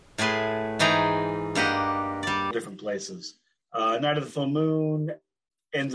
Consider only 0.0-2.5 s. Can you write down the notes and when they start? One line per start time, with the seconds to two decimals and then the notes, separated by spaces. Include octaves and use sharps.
0.18 A2 A3 G#4 B4 C6
0.79 G#2 E3 D#4 G#4 G5 A#5
1.55 G2 A#3 G4 D#5 F#5
2.23 G3 D5